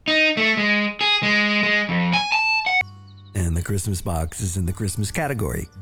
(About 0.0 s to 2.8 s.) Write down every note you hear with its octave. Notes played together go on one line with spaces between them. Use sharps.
D#4
A3
G#3
G#4
G#3
G#3
F2
G#5
A5
F#5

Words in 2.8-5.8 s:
and the Christmas box is in the Christmas category.